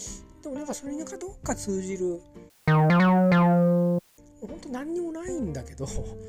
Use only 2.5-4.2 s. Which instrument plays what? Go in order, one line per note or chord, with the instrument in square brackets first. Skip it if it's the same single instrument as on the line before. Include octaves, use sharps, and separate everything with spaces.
[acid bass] D#3
F3
F#3
F3